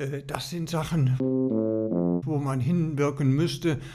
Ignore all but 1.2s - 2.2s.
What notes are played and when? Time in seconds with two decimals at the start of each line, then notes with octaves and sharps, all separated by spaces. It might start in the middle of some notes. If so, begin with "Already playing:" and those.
Already playing: C3
1.50 A2
1.91 F2